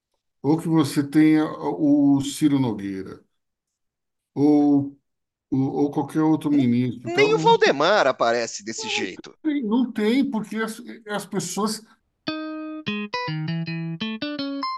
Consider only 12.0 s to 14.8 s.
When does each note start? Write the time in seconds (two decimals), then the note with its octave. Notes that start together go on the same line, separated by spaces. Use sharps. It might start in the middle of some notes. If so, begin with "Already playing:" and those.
12.28 D#4
12.88 G#3
13.14 B4
13.28 D#3
13.48 E3
13.67 E3
14.01 A3
14.22 D4
14.39 C#4
14.63 C6